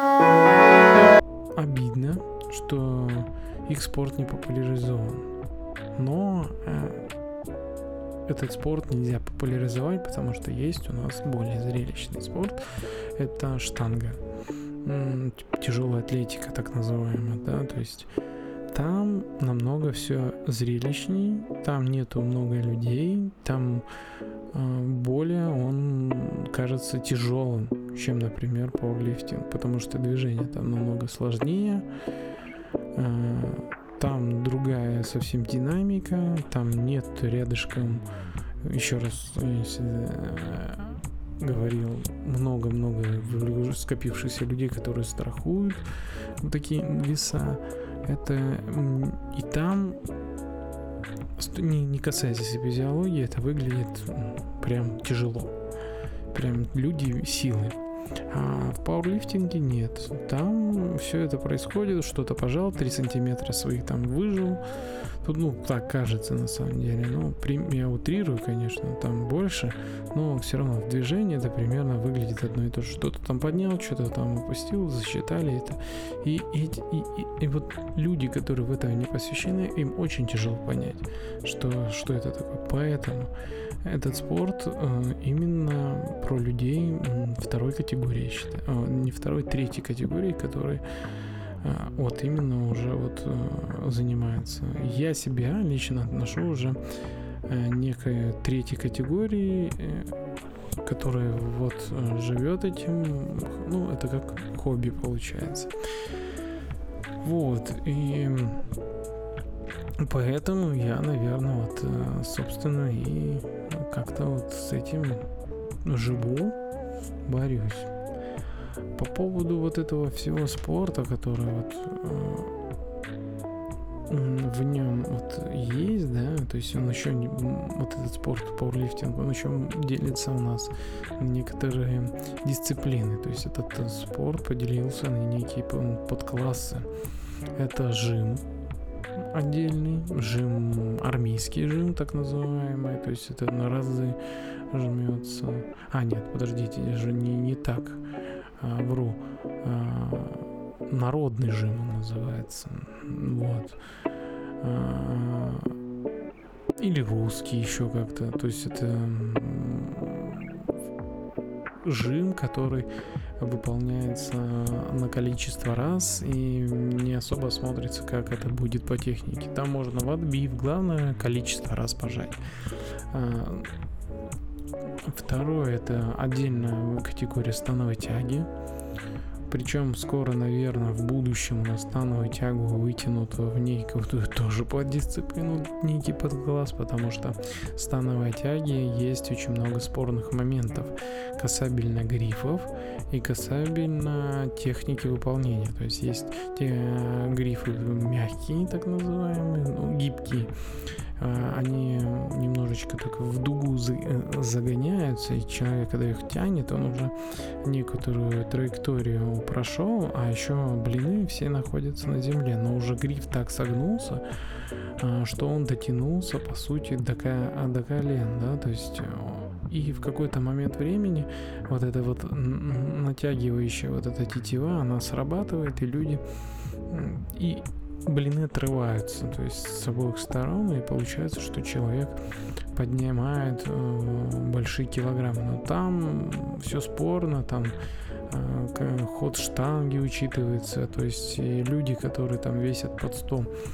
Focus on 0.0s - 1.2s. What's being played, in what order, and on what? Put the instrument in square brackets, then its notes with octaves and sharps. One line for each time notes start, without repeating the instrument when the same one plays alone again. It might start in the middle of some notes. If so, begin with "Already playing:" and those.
Already playing: [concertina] C#4
[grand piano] E3 [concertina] B4
[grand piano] F#3
[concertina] A3
[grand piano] F#3
[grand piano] G#3 [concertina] E4